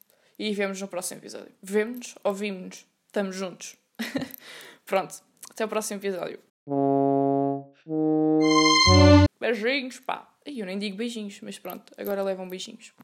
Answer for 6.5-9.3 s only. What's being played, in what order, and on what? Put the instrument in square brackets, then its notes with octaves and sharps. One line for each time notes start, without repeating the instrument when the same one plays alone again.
[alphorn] C#3
D#3
[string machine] C6 C7
[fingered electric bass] F#2 [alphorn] F#3 [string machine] D4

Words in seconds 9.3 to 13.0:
Beijinhos, pá. Eu nem digo beijinhos, mas pronto, agora levam beijinhos.